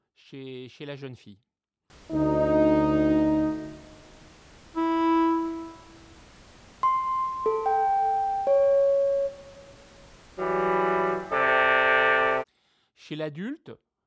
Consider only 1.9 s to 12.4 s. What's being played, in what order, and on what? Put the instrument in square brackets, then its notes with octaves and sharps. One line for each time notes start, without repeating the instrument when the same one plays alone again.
[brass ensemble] D2 D#4
[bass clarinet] E4
[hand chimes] C6
A4
G5
C#5
[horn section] E3 F#3 G3
C3 A4 D5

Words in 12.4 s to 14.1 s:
Chez l'adulte,